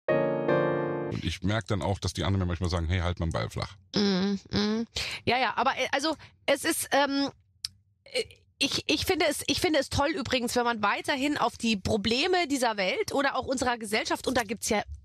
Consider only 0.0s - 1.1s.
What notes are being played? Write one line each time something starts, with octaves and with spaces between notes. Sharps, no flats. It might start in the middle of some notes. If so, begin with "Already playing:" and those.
D3 F3 A#3 C#4 C#5 D#5
D3 F3 A#3 C#4 C5 D5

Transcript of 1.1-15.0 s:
Und ich merke dann auch, dass die anderen mir manchmal sagen, hey, halt mal den Ball flach. Mm, mm. Ja, ja, aber äh, also es ist, ähm, äh, ich, ich finde es, ich finde es toll übrigens, wenn man weiterhin auf die Probleme dieser Welt oder auch unserer Gesellschaft, und da gibt's ja